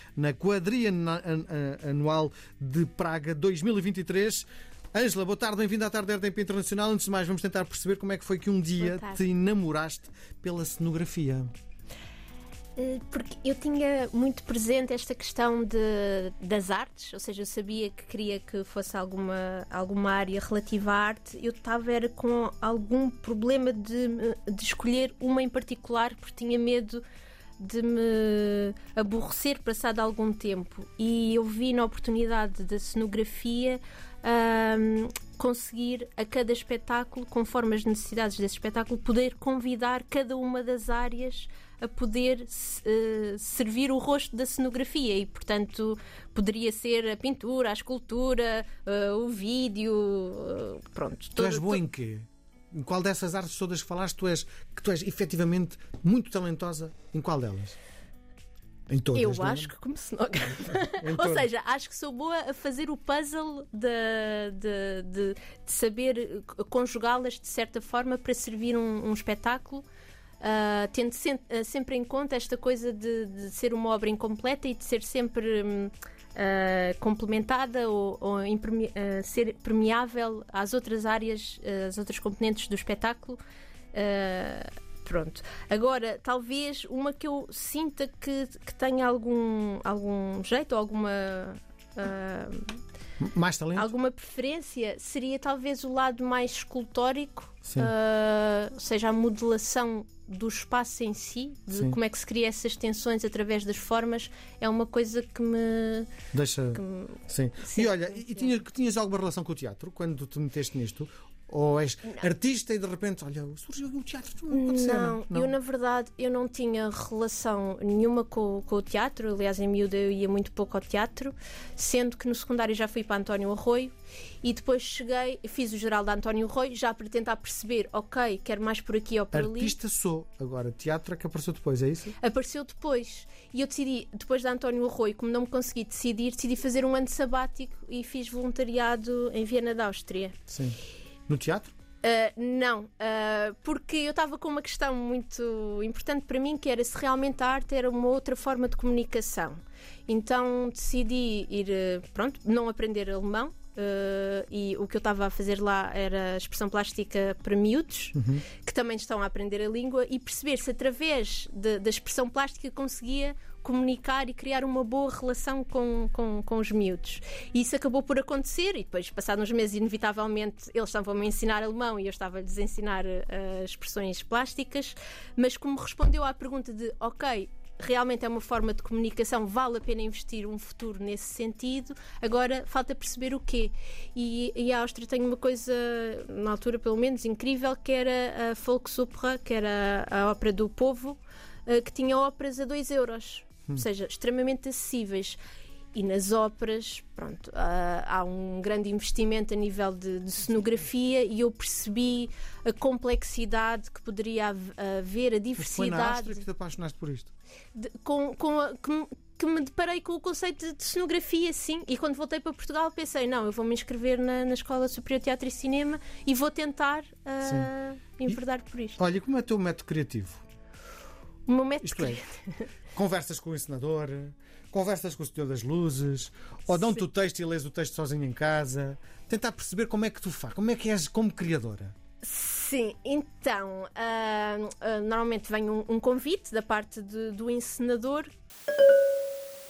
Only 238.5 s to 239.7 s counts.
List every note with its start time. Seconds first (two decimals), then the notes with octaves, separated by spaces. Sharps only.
238.68 D5
238.79 C#5
238.89 C5